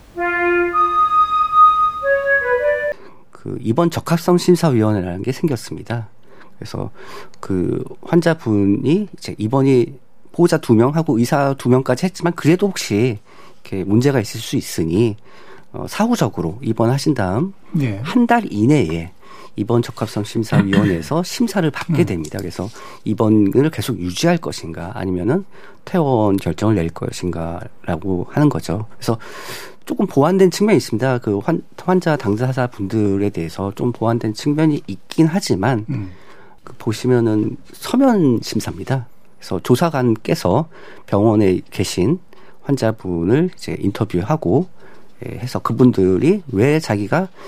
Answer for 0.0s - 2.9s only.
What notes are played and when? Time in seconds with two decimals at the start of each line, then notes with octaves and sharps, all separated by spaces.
0.15 F4
0.73 D#6
1.51 D#6
2.01 C#5
2.40 B4
2.58 D5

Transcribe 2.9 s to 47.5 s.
그 입원 적합성 심사위원회라는 게 생겼습니다. 그래서 그 환자분이 이제 입원이 보호자 두 명하고 의사 두 명까지 했지만 그래도 혹시 이렇게 문제가 있을 수 있으니 어, 사후적으로 입원하신 다음 네. 한달 이내에 입원 적합성 심사위원회에서 심사를 받게 음. 됩니다. 그래서 입원을 계속 유지할 것인가 아니면은 퇴원 결정을 낼 것인가라고 하는 거죠. 그래서 조금 보완된 측면이 있습니다. 그 환, 환자 당사자 분들에 대해서 좀 보완된 측면이 있긴 하지만 음. 그 보시면은 서면 심사입니다. 그래서 조사관께서 병원에 계신 환자분을 이제 인터뷰하고 예, 해서 그분들이 왜 자기가